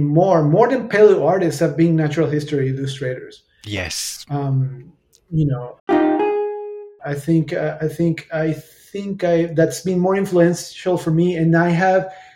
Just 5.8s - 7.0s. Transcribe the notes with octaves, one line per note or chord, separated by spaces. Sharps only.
D#4 F4 G4
G#4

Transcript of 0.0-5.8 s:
more, more than paleo artists, have been natural history illustrators. Yes. Um, you know,